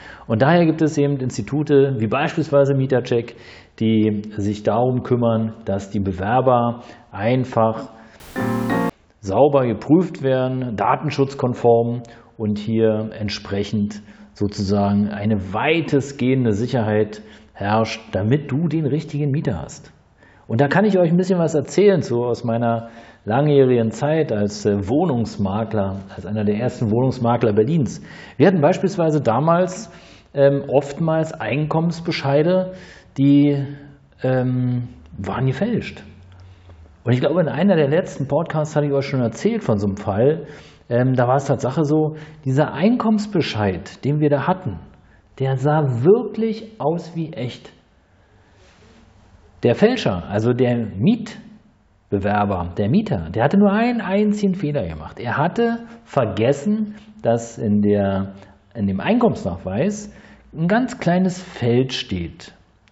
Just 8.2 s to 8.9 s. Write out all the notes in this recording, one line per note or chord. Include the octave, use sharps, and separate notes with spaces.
A#2 G3 C4 A6
F3 A#3 C#4 A#6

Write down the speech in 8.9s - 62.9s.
sauber geprüft werden, datenschutzkonform und hier entsprechend sozusagen eine weitestgehende Sicherheit herrscht, damit du den richtigen Mieter hast. Und da kann ich euch ein bisschen was erzählen so aus meiner langjährigen Zeit als äh, Wohnungsmakler, als einer der ersten Wohnungsmakler Berlins. Wir hatten beispielsweise damals ähm, oftmals Einkommensbescheide, die ähm, waren gefälscht. Und ich glaube, in einer der letzten Podcasts hatte ich euch schon erzählt von so einem Fall. Ähm, da war es Tatsache so, dieser Einkommensbescheid, den wir da hatten, der sah wirklich aus wie echt. Der Fälscher, also der Mietbewerber, der Mieter, der hatte nur einen einzigen Fehler gemacht. Er hatte vergessen, dass in, der, in dem Einkommensnachweis ein ganz kleines Feld steht.